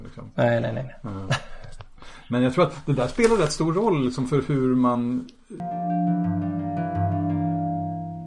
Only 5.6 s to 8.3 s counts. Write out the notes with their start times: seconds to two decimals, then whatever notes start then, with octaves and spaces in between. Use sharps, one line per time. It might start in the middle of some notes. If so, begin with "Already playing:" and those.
Already playing: F3 A#3 G4
5.71 D4
5.90 G4
6.07 E3
6.24 G2
6.42 G3
6.59 A#3
6.77 E3
6.95 G2
7.11 G3
7.29 A#3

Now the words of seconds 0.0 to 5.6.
Liksom. Nej, nej, nej. Men jag tror att det där spelar rätt stor roll liksom, för hur man